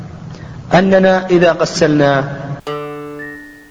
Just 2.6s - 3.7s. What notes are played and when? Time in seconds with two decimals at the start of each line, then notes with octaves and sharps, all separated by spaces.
2.67 D3 A4 D5
3.19 A6 A#6